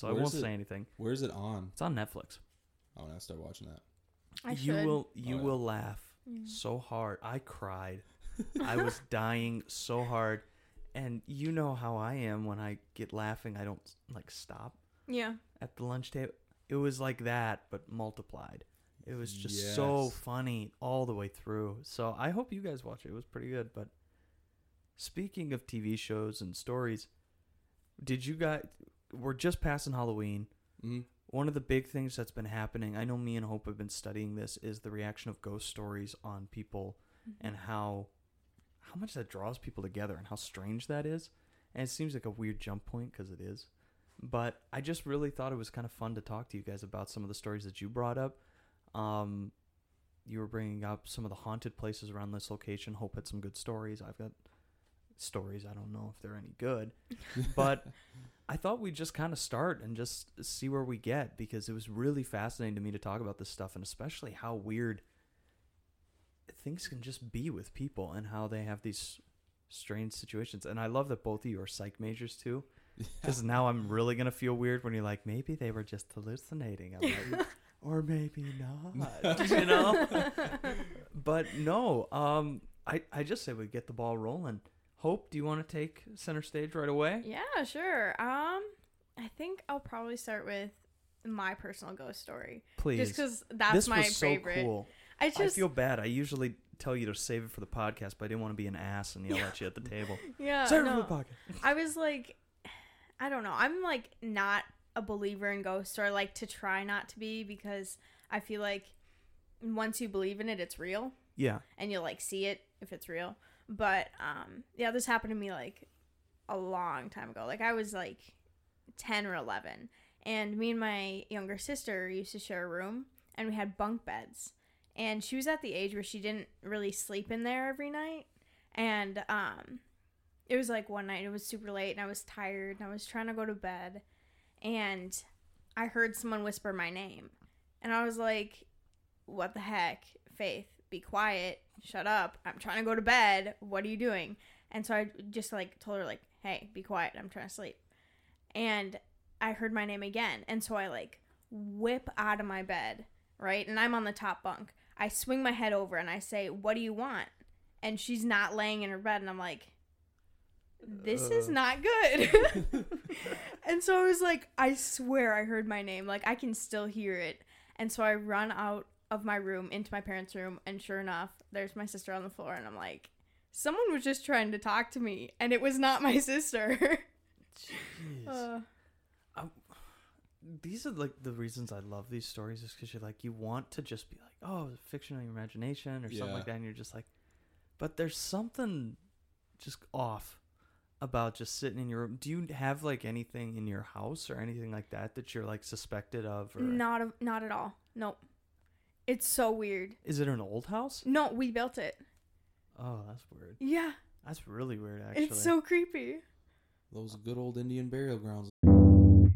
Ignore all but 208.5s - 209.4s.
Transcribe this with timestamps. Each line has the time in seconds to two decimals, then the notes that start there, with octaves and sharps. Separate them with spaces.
208.63 E2 G2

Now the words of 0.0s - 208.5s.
So I won't it? say anything. Where's it on? It's on Netflix. I want to start watching that. I you should. will you Oh, yeah. will laugh Mm. so hard. I cried. I was dying so hard. And you know how I am when I get laughing, I don't like stop Yeah. at the lunch table. It was like that, but multiplied. It was just so funny all the way through. So I hope you guys watch it. It was pretty good. But speaking of TV shows and stories, did you guys? We're just passing Halloween. hmm One of the big things that's been happening, I know me and Hope have been studying this, is the reaction of ghost stories on people and how how much that draws people together and how strange that is. And it seems like a weird jump point because it is. But I just really thought it was kind of fun to talk to you guys about some of the stories that you brought up. Um, you were bringing up some of the haunted places around this location. Hope had some good stories. I've got stories. I don't know if they're any good, but I thought we'd just kind of start and just see where we get because it was really fascinating to me to talk about this stuff and especially how weird things can just be with people and how they have these strange situations. And I love that both of you are psych majors too. Because now I'm really gonna feel weird when you're like, maybe they were just hallucinating. Like, or maybe not. you know? but no, um, I I just say we get the ball rolling. Hope, do you want to take center stage right away? Yeah, sure. Um, I think I'll probably start with my personal ghost story, Please. just because that's this my was so favorite. cool. I just I feel bad. I usually tell you to save it for the podcast, but I didn't want to be an ass and yell at you at the table. yeah. save it for the podcast. I was like, I don't know. I'm like not a believer in ghosts, or I like to try not to be because I feel like once you believe in it, it's real, Yeah. and you'll like see it if it's real. But um, yeah, this happened to me like a long time ago. Like I was like ten or eleven, and me and my younger sister used to share a room, and we had bunk beds. And she was at the age where she didn't really sleep in there every night, and um, it was like one night it was super late and I was tired and I was trying to go to bed and I heard someone whisper my name. And I was like, What the heck? Faith, be quiet. Shut up. I'm trying to go to bed. What are you doing? And so I just like told her like, Hey, be quiet. I'm trying to sleep. And I heard my name again. And so I like whip out of my bed, right? And I'm on the top bunk. I swing my head over and I say, What do you want? And she's not laying in her bed. And I'm like, this is Uh. not good. and so I was like, I swear I heard my name. Like I can still hear it. And so I run out of my room into my parents' room, and sure enough, there's my sister on the floor, and I'm like, someone was just trying to talk to me, and it was not my sister. Jeez. Uh, these are like the reasons I love these stories is because you're like you want to just be like oh it's fiction of your imagination or something like that and you're just like but there's something just off about just sitting in your room do you have like anything in your house or anything like that that you're like suspected of or not a, not at all. Nope. It's so weird. is it an old house No, we built it. oh that's weird Yeah, that's really weird actually it's so creepy. Those good old Indian burial grounds.